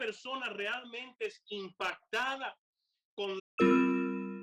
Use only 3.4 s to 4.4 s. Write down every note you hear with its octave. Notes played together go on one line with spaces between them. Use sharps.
G3 C4 F4 A#4 E6 E7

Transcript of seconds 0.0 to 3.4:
persona realmente es impactada con